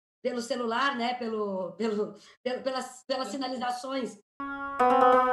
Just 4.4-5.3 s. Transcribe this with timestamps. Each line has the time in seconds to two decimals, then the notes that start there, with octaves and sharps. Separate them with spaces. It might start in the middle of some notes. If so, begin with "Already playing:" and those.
Already playing: C#4
4.79 B3
4.90 C4
5.01 B3
5.12 B3